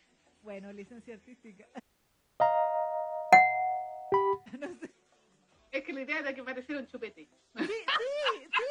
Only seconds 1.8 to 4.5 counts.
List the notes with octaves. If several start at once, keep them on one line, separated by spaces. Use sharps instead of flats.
D#5 F5 A#5
F#5
G4 B5